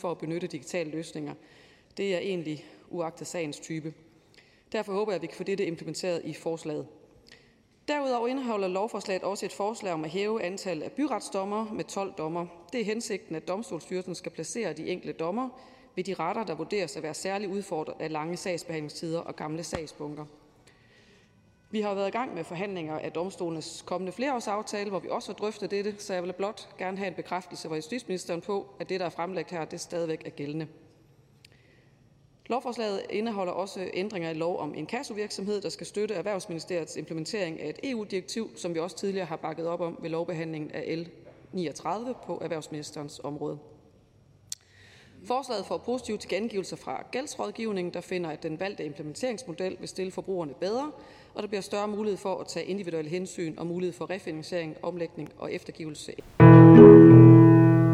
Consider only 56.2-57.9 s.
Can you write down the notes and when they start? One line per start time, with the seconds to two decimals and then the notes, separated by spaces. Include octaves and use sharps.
56.40 B2 E3
56.75 A#3 E4 G#4
57.10 B2